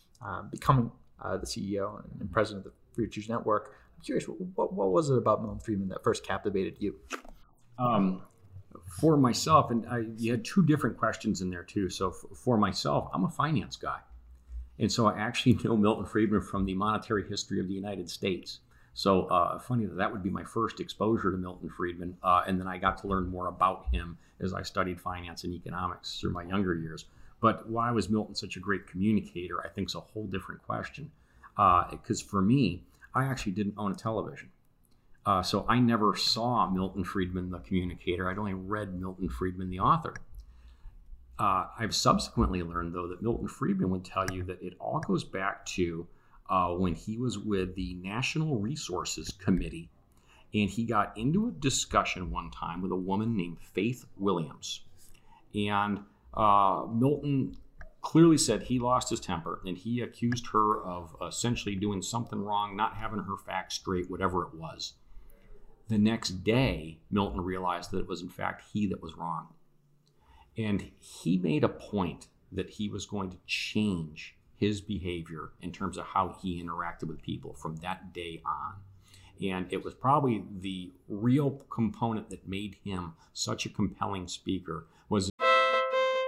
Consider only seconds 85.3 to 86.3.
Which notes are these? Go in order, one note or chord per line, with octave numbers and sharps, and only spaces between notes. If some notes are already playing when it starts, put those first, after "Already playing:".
C5 E5
C5